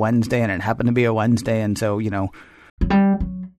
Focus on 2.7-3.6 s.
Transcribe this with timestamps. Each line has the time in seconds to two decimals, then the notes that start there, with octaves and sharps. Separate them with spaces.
2.81 F#3
2.90 G3
3.20 F#3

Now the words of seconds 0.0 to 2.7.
Wednesday, and it happened to be a Wednesday, and so you know,